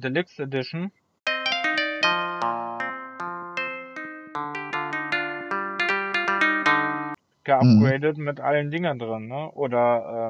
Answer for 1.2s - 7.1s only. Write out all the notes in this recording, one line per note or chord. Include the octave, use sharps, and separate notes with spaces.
C4 D#5
G5
F5
D#4
D5
F3 D#5
A#2
C4
F3
C4 C5
D#4
D3
G4
D3 F4
D#4
D4 F4
G3
F4
G3 G4
F4
G3
D#4
D3 D#4